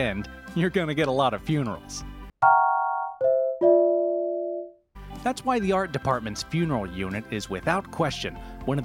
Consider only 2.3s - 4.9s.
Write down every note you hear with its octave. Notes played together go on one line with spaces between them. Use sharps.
E5 F#5 G5 A#5 C#6 F6
C5 E5
F4 D5 E5